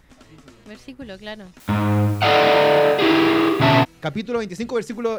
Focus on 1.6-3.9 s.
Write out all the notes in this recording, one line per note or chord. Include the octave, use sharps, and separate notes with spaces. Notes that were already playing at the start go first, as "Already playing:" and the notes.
G#2
A4 D5 D#5 F5 F#5
E4 G4 G#4
B2 D3 C#4 E5 A5